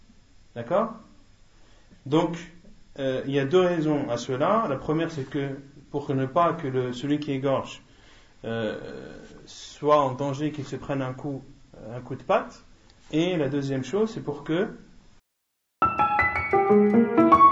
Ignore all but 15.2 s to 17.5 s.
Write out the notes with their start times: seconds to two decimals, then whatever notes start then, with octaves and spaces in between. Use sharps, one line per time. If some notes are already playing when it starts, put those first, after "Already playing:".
15.82 E6
15.99 G#5
16.19 B6
16.36 C#7
16.53 G4
16.69 G#3
16.94 A#3
17.17 E4
17.32 C#6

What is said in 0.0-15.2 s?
D'accord? Donc, euh, il y a deux raisons à cela. La première, c'est que pour ne pas que celui qui égorge euh, soit en danger qu'il se prenne un coup, un coup de patte. Et la deuxième chose, c'est pour que